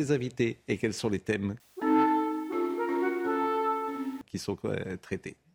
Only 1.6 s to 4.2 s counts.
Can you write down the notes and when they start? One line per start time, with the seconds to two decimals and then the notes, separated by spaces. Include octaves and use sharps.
1.77 F#4
1.81 C4 D#4 A4
2.49 F#4
2.52 C#4 F4 A4
2.77 A#4
2.89 C#4 F4
3.00 F#4
3.24 C#4 A4
3.88 C#4
3.96 C4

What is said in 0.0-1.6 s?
les invités et quels sont les thèmes